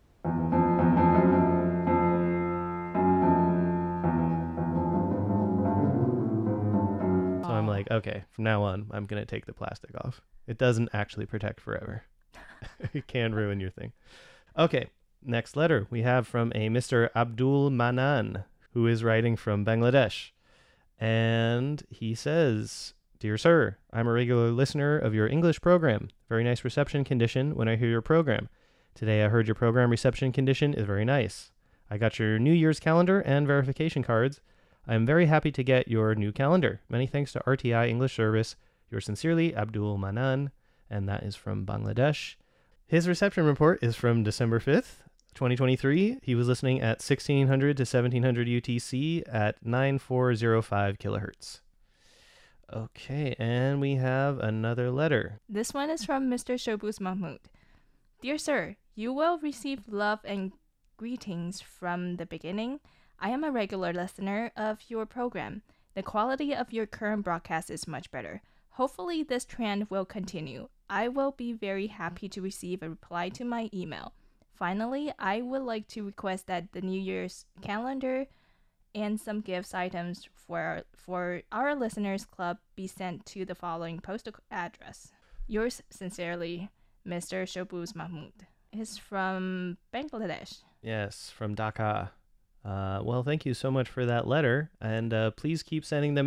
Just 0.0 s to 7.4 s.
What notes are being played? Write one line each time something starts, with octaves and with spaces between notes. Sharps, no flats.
E2
F2
E2
F2
F#2
F2
F2
F#2
F2
E2
E2
F2
G2
G#2
G2
F#2
G#2
G2
D3
C#3
A#2
B2
A2
G#2
G2
F#2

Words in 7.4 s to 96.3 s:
So I'm like, okay, from now on, I'm going to take the plastic off. It doesn't actually protect forever. it can ruin your thing. Okay, next letter we have from a Mr. Abdul Manan, who is writing from Bangladesh. And he says, Dear Sir, I'm a regular listener of your English program. Very nice reception condition when I hear your program. Today I heard your program reception condition is very nice. I got your New Year's calendar and verification cards. I am very happy to get your new calendar. Many thanks to RTI English Service. Yours sincerely, Abdul Manan, and that is from Bangladesh. His reception report is from December 5th, 2023. He was listening at 1600 to 1700 UTC at 9405 kilohertz. Okay, and we have another letter. This one is from Mr. Shobuz Mahmood. Dear sir, you will receive love and greetings from the beginning. I am a regular listener of your program. The quality of your current broadcast is much better. Hopefully, this trend will continue. I will be very happy to receive a reply to my email. Finally, I would like to request that the New Year's calendar and some gifts items for for our listeners club be sent to the following postal address. Yours sincerely, Mr. Shobuz Mahmood. Is from Bangladesh. Yes, from Dhaka. Uh, well, thank you so much for that letter, and uh, please keep sending them